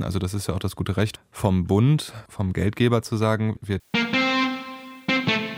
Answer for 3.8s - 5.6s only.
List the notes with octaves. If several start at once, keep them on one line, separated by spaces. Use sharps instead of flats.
A#3
C4
C4
A3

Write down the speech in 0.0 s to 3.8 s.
Also das ist ja auch das gute Recht vom Bund, vom Geldgeber zu sagen, wir